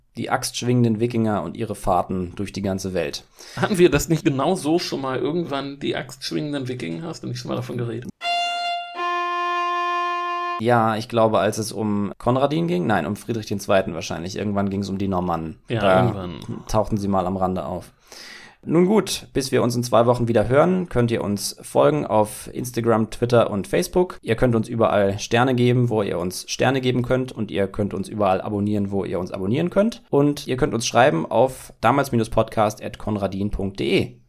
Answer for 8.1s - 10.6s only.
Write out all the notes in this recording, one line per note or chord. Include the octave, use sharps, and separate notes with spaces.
F5
F4